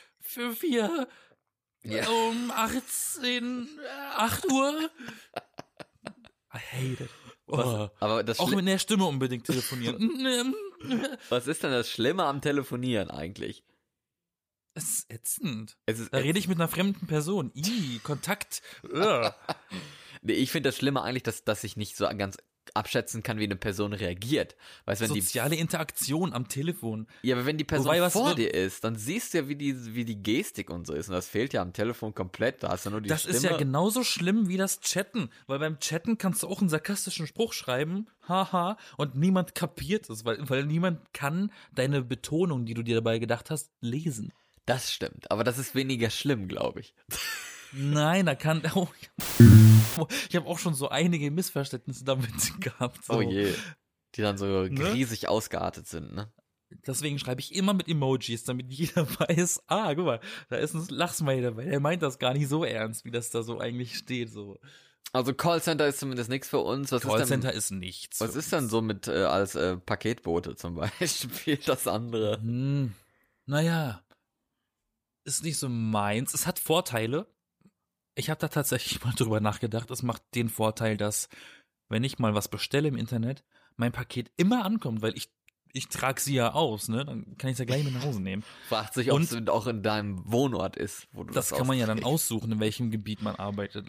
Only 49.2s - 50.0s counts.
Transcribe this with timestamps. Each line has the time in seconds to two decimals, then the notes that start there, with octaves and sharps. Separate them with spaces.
49.40 A#2
49.46 G2
49.52 A2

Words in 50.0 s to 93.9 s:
ich habe auch schon so einige Missverständnisse damit gehabt. So. Oh je. Die dann so ne? riesig ausgeartet sind, ne? Deswegen schreibe ich immer mit Emojis, damit jeder weiß, ah, guck mal, da ist ein Lachsmiley dabei. Der meint das gar nicht so ernst, wie das da so eigentlich steht, so. Also Callcenter ist zumindest nichts für uns. Was Callcenter ist, denn, ist nichts. Was ist denn so mit äh, als äh, Paketbote zum Beispiel das andere? Hm, naja, ist nicht so meins. Es hat Vorteile. Ich habe da tatsächlich mal drüber nachgedacht. Es macht den Vorteil, dass wenn ich mal was bestelle im Internet, mein Paket immer ankommt, weil ich ich trage sie ja aus, ne? Dann kann ich es ja gleich mit nach Hause nehmen. Fragt sich, ob es auch in deinem Wohnort ist, wo du das, das kann man ja dann aussuchen, in welchem Gebiet man arbeitet.